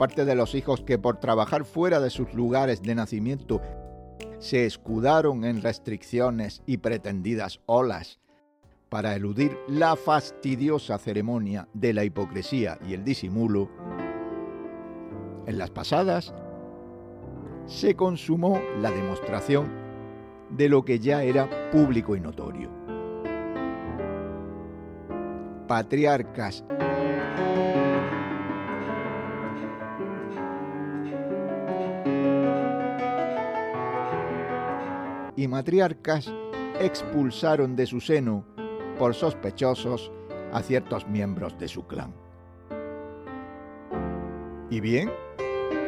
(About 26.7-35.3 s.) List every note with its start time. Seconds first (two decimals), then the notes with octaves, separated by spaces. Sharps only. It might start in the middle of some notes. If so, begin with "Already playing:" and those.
Already playing: D3 C#4
26.80 E2
26.99 D3
27.19 D2
27.37 F#3
27.55 F#3
27.75 C#3
27.93 G2
28.12 G2
28.31 G2
28.49 G2
28.68 C#2
28.87 A3
29.05 C#2
29.24 A3
29.43 A2
29.62 A2
29.80 A2
29.99 G3
30.18 G3
30.36 F#2
30.55 D3
30.74 D3
30.93 D3
31.12 C#4
31.30 G3
31.48 E4
31.67 F#3
31.86 F#3
32.05 C#3
32.24 C#4
32.43 B3
32.61 B3
32.80 B3
32.99 B3
33.18 E4
33.36 A4
33.55 A4
33.74 B2
33.93 B3
34.11 E2
34.30 B3
34.49 B3
34.68 F#2
34.86 F#2
35.05 F#2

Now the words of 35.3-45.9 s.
y matriarcas expulsaron de su seno por sospechosos a ciertos miembros de su clan. ¿Y bien?